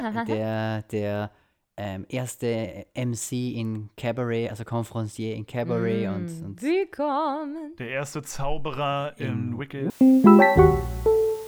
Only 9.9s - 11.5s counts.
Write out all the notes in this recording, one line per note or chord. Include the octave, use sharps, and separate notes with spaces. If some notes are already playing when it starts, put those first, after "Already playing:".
C4
G#3 F4 G4 B5 E6
C#5 G5 A5 B6
G1 D#2 F#4 G4 F#5 C#6
A#1
A4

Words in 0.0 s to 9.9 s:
Der, der, der ähm, erste MC in Cabaret, also Conferencier in Cabaret Mm. und, und Willkommen. Der erste Zauberer in Wicked.